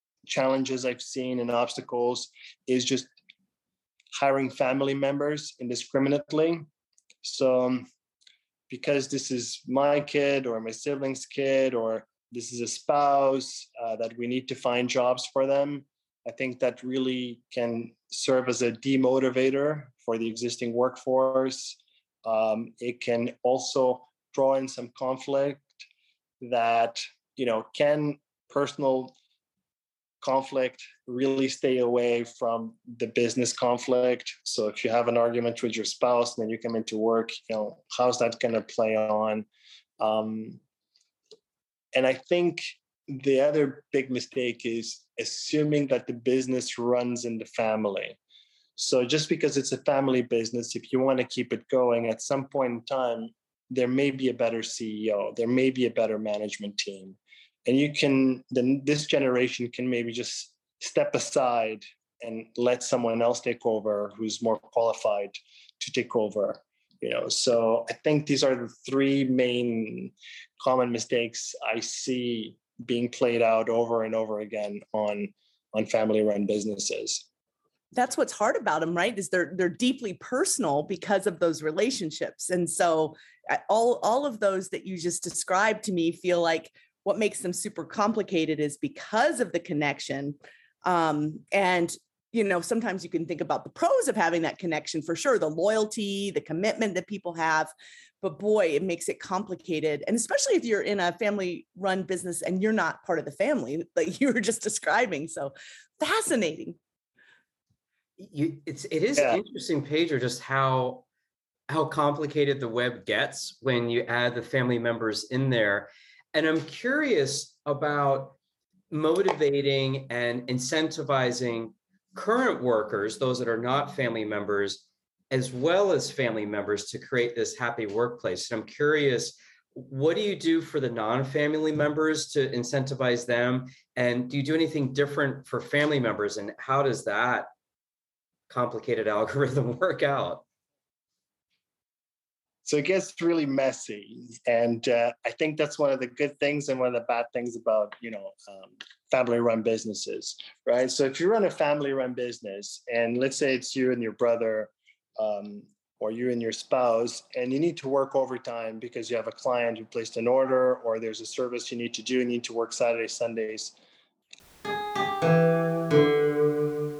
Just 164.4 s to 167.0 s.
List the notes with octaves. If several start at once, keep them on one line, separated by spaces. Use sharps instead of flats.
G#4
G4
E3
D3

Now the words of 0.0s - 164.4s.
challenges I've seen and obstacles is just hiring family members indiscriminately. So, um, because this is my kid or my sibling's kid or this is a spouse uh, that we need to find jobs for them, I think that really can serve as a demotivator for the existing workforce. Um, it can also draw in some conflict that you know can personal conflict, really stay away from the business conflict. So if you have an argument with your spouse, and then you come into work, you know, how's that going to play on? Um, and I think the other big mistake is assuming that the business runs in the family. So just because it's a family business, if you want to keep it going, at some point in time, there may be a better CEO, there may be a better management team and you can then this generation can maybe just step aside and let someone else take over who's more qualified to take over you know so i think these are the three main common mistakes i see being played out over and over again on on family run businesses. That's what's hard about them right is they're they're deeply personal because of those relationships. And so all all of those that you just described to me feel like what makes them super complicated is because of the connection um, and you know sometimes you can think about the pros of having that connection for sure the loyalty the commitment that people have but boy it makes it complicated. And especially if you're in a family run business and you're not part of the family like you were just describing. So fascinating. You it's it is yeah. interesting Pedro just how how complicated the web gets when you add the family members in there. And I'm curious about motivating and incentivizing current workers, those that are not family members, as well as family members to create this happy workplace. And I'm curious, what do you do for the non-family members to incentivize them? And do you do anything different for family members? And how does that complicated algorithm work out? So it gets really messy, and uh, I think that's one of the good things and one of the bad things about you know um, family-run businesses, right? So if you run a family-run business, and let's say it's you and your brother, um, or you and your spouse, and you need to work overtime because you have a client who placed an order, or there's a service you need to do, you need to work Saturdays, Sundays.